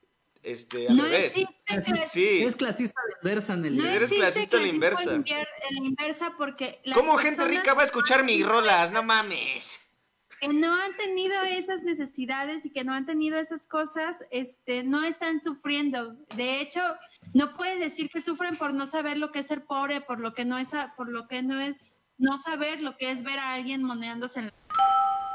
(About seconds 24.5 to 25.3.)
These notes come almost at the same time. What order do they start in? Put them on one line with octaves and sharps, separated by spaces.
D#6 E6 G5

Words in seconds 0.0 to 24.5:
Este, al no revés. existe Sí. Es clasista a la inversa, Nelly. No Eres clasista a la inversa. en la inversa porque ¿Cómo gente rica va a escuchar mis rolas? No mames. que no han tenido esas necesidades y que no han tenido esas cosas, este, no están sufriendo. De hecho, no puedes decir que sufren por no saber lo que es ser pobre, por lo que no es, por lo que no es, no saber lo que es ver a alguien moneándose en